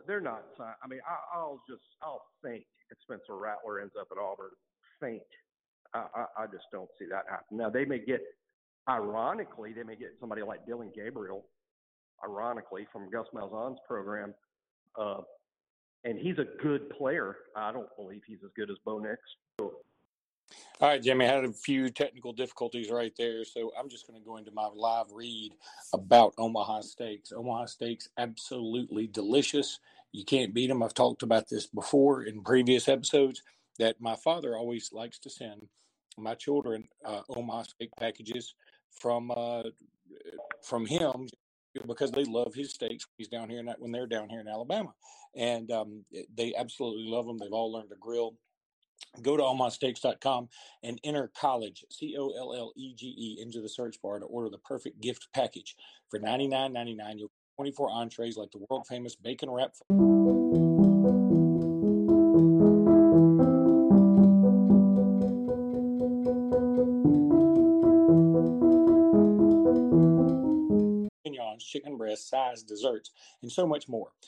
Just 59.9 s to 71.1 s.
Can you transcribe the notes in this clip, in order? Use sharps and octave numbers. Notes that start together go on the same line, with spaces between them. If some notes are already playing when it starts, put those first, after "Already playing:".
Already playing: G3
E4
B3
E3
G3
B3
E3
E4
G#3
E4
E3
G#3
E4
E3
C4
E4
G3
G3
B3
G3
B3
B3
B3
B3
B3
B3
B3
B3
D3
E4
E4
E4
E3
B3
E4
E4
G#3
E4
B3
E3
C4
D#4
G#3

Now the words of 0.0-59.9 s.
They're not. I mean, I, will just I'll faint if Spencer Rattler ends up at Auburn. Faint. I, I, just don't see that happen. Now they may get, ironically, they may get somebody like Dillon Gabriel, ironically from Gus Malzahn's program, uh, and he's a good player. I don't believe he's as good as Bo Nix. So all right, Jimmy, I had a few technical difficulties right there, so I'm just going to go into my live read about Omaha Steaks. Omaha Steaks, absolutely delicious. You can't beat them. I've talked about this before in previous episodes that my father always likes to send my children uh, Omaha Steak packages from uh, from him because they love his steaks. He's down here when they're down here in Alabama, and um, they absolutely love them. They've all learned to grill go to omahasteaks.com and enter college c-o-l-l-e-g-e into the search bar to order the perfect gift package for $99.99 you'll 24 entrees like the world famous bacon wrap